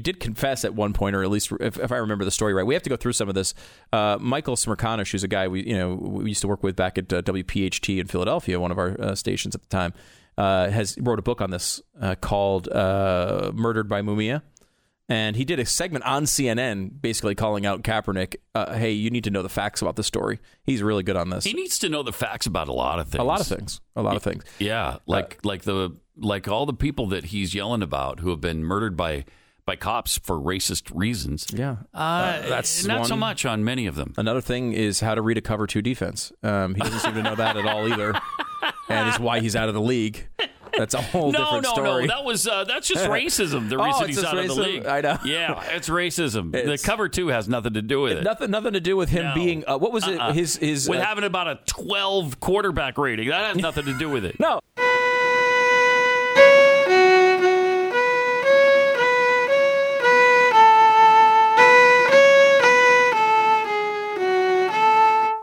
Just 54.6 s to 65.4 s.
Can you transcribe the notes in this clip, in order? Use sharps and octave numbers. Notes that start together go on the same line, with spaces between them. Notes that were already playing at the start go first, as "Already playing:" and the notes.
B4
C#5
F#4
F#4
B4
C#5
B4
C#5
B4
A4
B4
C#5
B4
A4
G#4
F#4
A4